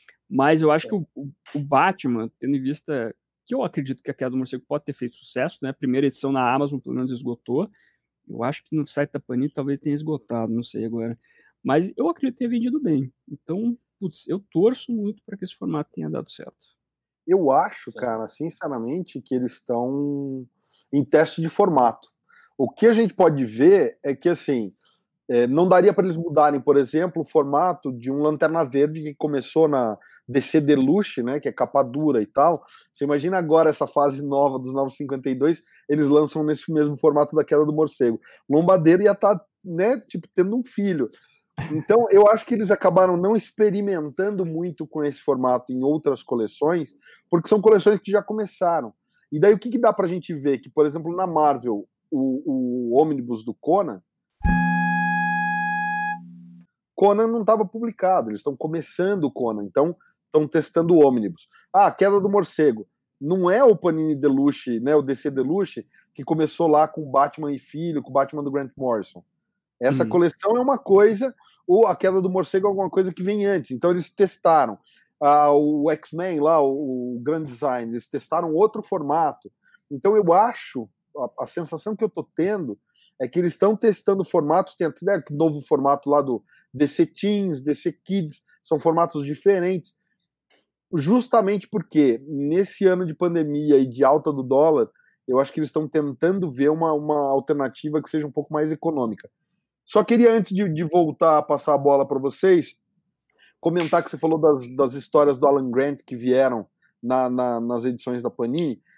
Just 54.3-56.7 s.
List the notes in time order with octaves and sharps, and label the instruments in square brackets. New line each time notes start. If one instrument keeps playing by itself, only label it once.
[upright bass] F3 B3 [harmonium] G#5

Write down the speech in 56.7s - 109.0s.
Conan não estava publicado, eles estão começando o Conan, então estão testando o ônibus. Ah, Queda do Morcego. Não é o Panini Deluxe, né, o DC Deluxe, que começou lá com Batman e Filho, com Batman do Grant Morrison. Essa hum. coleção é uma coisa, ou a queda do morcego é alguma coisa que vem antes. Então eles testaram ah, o X-Men lá, o, o Grand Design, eles testaram outro formato. Então eu acho, a, a sensação que eu tô tendo é que eles estão testando formatos, tem até novo formato lá do DC Teens, DC Kids, são formatos diferentes, justamente porque nesse ano de pandemia e de alta do dólar, eu acho que eles estão tentando ver uma, uma alternativa que seja um pouco mais econômica. Só queria, antes de, de voltar a passar a bola para vocês, comentar que você falou das, das histórias do Alan Grant que vieram na, na, nas edições da Panini.